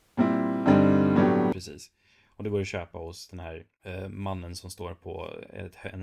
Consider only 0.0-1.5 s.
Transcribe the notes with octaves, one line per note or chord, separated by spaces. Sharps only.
A#2 G3 C4 E4
G2 D3 G3 C4 D#4
A2 F#3 B3 D4 G4